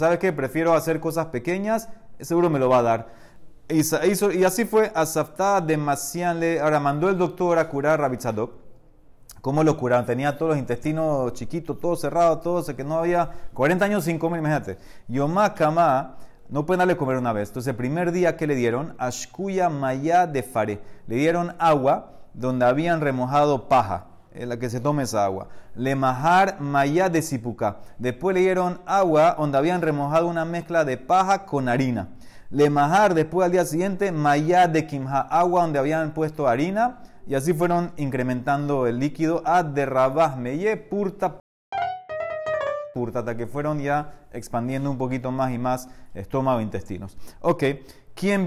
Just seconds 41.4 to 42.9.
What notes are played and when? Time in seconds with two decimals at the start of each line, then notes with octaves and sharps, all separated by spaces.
41.72 G5
41.78 F5
41.82 F#5
42.09 D#5
42.20 E5
42.30 D#5
42.46 D#5
42.54 D5
42.61 C#5
42.67 D5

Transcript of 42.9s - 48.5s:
purta, hasta que fueron ya expandiendo un poquito más y más estómago e intestinos. Ok, ¿quién